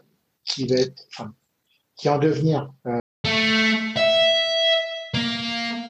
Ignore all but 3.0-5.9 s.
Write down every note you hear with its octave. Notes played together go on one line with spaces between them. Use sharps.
A3
E5
A#3